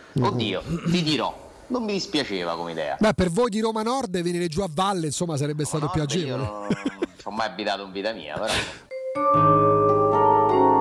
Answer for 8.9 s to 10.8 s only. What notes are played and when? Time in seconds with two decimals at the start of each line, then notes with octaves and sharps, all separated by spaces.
8.91 C5
9.15 D4 C#5 D6
9.34 G#1 D#4
9.89 G4
10.12 A3 A4 A#4
10.49 C#4 F#4 C5 A#5